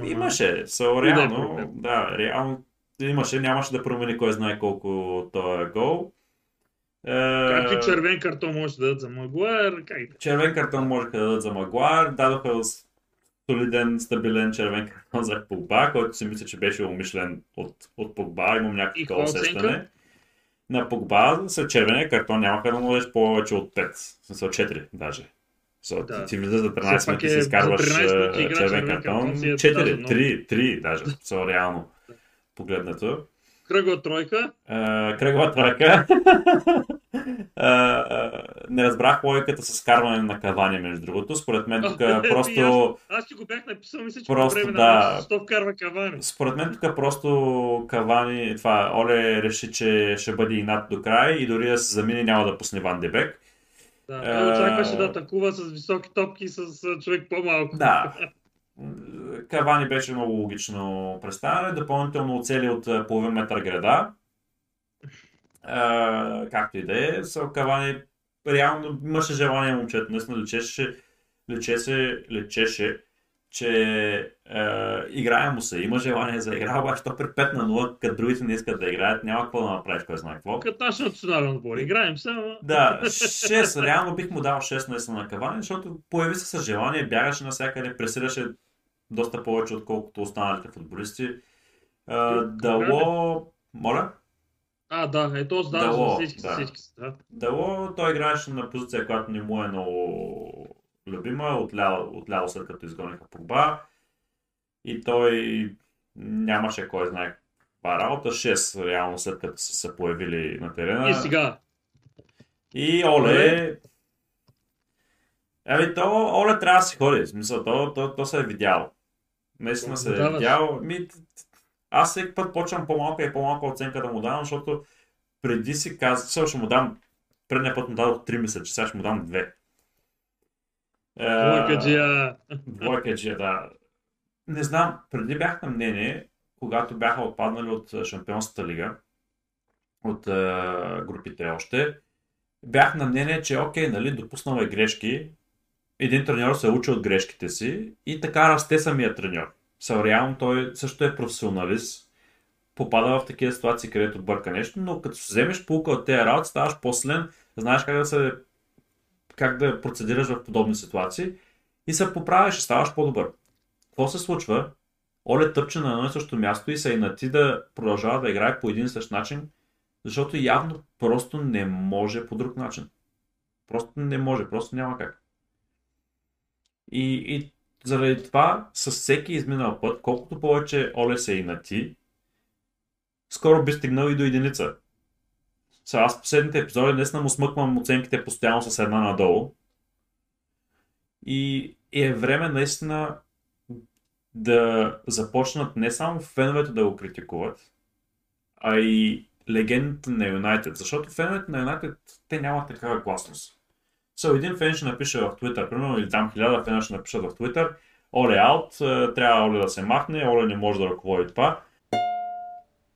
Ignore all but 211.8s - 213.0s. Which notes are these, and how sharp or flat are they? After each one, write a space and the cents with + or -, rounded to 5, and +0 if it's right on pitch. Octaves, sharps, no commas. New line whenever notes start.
F5 +30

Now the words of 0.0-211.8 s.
ама- имаше. Да е реално, проблем. да, реално имаше, нямаше да промени кой знае колко този гол. Е, Как и червен картон може да дадат за Магуайр, как да? Червен картон можеха да дадат за Магуар, дадоха солиден, стабилен червен картон за Погба, който си мисля, че беше умишлен от, от Погба, имам някакво усещане. оценка? На Погба с червения картон нямаха да му дадеш повече от 5, в смисъл 4 даже. So, Да. ти, влизаш за 13 Все пак минути и е- си изкарваш за 13 минути а, игра червен картон. картон си е 4, даже много. 3, 3 даже. So, реално погледнато. Кръгла тройка. Uh, кръгова тройка. Uh, не разбрах логиката с карване на кавани, между другото. Според мен тук А, просто... Аз ти го бях написал, мисля, че Просто, време да. на вкарва Кавани. Според мен тук просто Кавани, това, Оле реши, че ще бъде и над до край и дори да се замине няма да пусне Ван Дебек. Да, Е, той очакваше да атакува с високи топки с а, човек по-малко. Да. Кавани беше много логично представяне, допълнително оцели от половин метър града. А, както и да е, Кавани реално имаше желание момчето, наистина лечеше, лечеше, лечеше че е, играе му се, има желание за игра, обаче то при 5 на 0, като другите не искат да играят, няма какво да направиш, кой знае какво. Като наш национален отбор, играем се, ама... Да, 6, реално бих му дал 6 наистина на Кавани, защото появи се с желание, бягаше навсякъде, пресираше доста повече, отколкото останалите футболисти. Е, дало... Моля? А, да, е то да, Дало, за всички, да. всички да. Дало, той играеше на позиция, която не му е много любима, отляво, отляво след като изгониха Погба. И той нямаше кой знае каква работа. 6 реално след като са се появили на терена. И сега, И Оле... Ами то, Оле трябва да си ходи. В смисъл, то, то, то се е видяло. Наистина се е Даваш. видяло. Ми, аз всеки път почвам по-малка и по-малка оценка да му давам, защото преди си казах, сега ще му дам, предния път му дадох 3 мисля, че сега ще му дам 2. Е, Лъкаджия, Двойкаджия, да. Не знам, преди бях на мнение, когато бяха отпаднали от а, Шампионската лига, от групите още, бях на мнение, че окей, нали, допуснал е грешки, един треньор се учи от грешките си и така расте самия треньор. Реално той също е професионалист, попада в такива ситуации, където бърка нещо, но като вземеш полука от тези работи, ставаш по-силен, знаеш как да се как да процедираш в подобни ситуации и се поправяш и ставаш по-добър. Какво се случва? Оле тъпче на едно и също място и се инати да продължава да играе по един и същ начин, защото явно просто не може по друг начин. Просто не може, просто няма как. И, и заради това, с всеки изминал път, колкото повече Оле се инати, скоро би стигнал и до единица. Сега аз последните епизоди днес му смъквам оценките постоянно с една надолу. И е време наистина да започнат не само феновете да го критикуват, а и легендите на Юнайтед. Защото феновете на Юнайтед, те нямат такава гласност. So, един фен ще напише в Twitter, примерно, или там хиляда фена ще напишат в Twitter, Оле аут, е, трябва Оле да се махне, Оле не може да ръководи това.